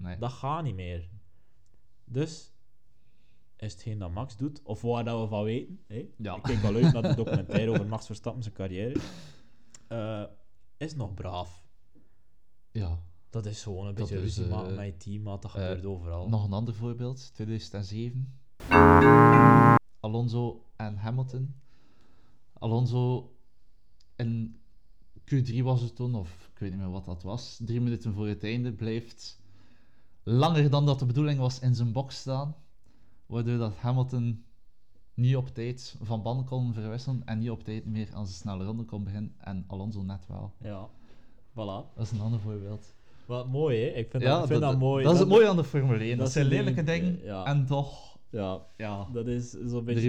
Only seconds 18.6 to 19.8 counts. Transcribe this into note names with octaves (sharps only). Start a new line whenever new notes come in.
F2 D#3 A#3 D4 G#4
A#2 D#3 A#3 D4 G#4
D3 G#3 C4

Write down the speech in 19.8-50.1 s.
Alonso en Hamilton. Alonso in Q3 was het toen, of ik weet niet meer wat dat was. Drie minuten voor het einde blijft langer dan dat de bedoeling was in zijn box staan. Waardoor dat Hamilton niet op tijd van banden kon verwisselen en niet op tijd meer aan zijn snelle ronde kon beginnen. En Alonso net wel. Ja, voilà. Dat is een ander voorbeeld. Wat mooi, hè? Ik vind, dat, ik vind dat, mooi. Dat is het mooie aan de Formule 1. Dat, dat zijn lelijke dingen, ja. en toch... Ja, Ja, dat is zo'n beetje...